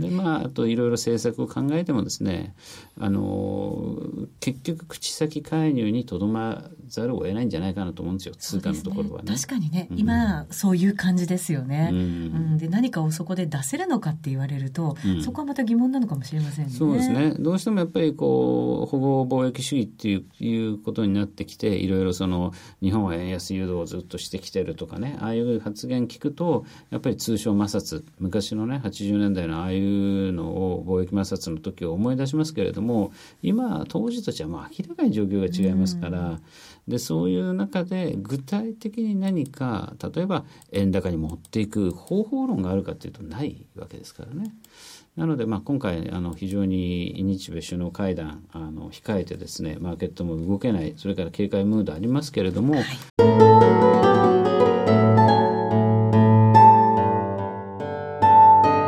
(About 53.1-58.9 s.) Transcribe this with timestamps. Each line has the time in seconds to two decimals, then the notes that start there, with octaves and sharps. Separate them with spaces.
53.19 A2 A#4
53.40 A4
53.61 F#3 A#4
53.82 B4
53.93 F#4
54.02 B3 G4
54.14 G4
54.24 F#4
54.45 F#3 G#4
54.60 B4
54.66 A#4
54.87 A2 E5
55.17 A5
55.28 F#3 G#5
55.71 A2
56.13 A2
56.54 G3 A5
56.97 G2
57.38 G2
57.80 D3
58.22 G2 A5
58.64 D3 D#5